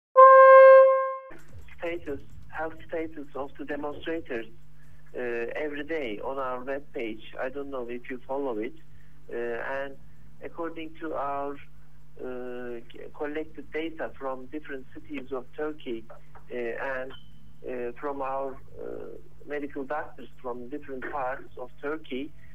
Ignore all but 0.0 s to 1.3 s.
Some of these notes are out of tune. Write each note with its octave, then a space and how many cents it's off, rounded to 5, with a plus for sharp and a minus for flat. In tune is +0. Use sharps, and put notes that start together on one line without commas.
C5 +25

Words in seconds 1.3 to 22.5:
status, health status of the demonstrators uh, every day on our web page. I don't know if you follow it. Uh, and according to our Uh, collected data from different cities of Turkey uh, and uh, from our medical doctors from different parts of Turkey,